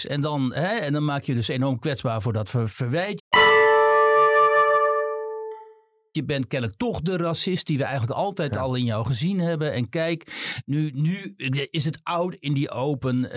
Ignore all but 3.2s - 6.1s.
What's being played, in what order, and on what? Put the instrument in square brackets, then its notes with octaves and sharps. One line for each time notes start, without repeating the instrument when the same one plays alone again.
[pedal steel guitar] A4 B5 [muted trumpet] D5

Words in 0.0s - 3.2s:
En dan, hè, en dan maak je dus enorm kwetsbaar voor dat ver verwijt.